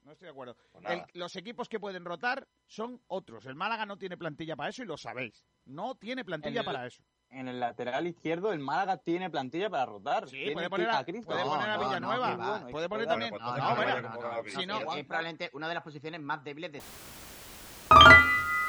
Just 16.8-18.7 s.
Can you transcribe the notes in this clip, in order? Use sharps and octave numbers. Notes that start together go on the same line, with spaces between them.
D6 D#6 F6 B6 G7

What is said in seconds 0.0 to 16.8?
No estoy de acuerdo. Pues. El- los equipos que pueden rotar son otros. El Málaga no tiene plantilla para eso y lo sabéis. No tiene plantilla el- para eso. En el lateral izquierdo, el Málaga tiene plantilla para rotar. Sí, puede poner a, Cristo. puede No, poner a no, Villanueva. no, va. puede poner también. No, no, no, no, no, no- es probablemente una de las posiciones más débiles de